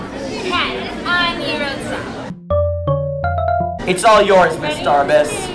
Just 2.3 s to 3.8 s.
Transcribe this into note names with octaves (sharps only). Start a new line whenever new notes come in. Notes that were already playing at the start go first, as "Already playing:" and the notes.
Already playing: F3
F2 D5
D3 C#5
F2 F5
E5
F5
F3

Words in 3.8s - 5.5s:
It's all yours, Miss Jarvis.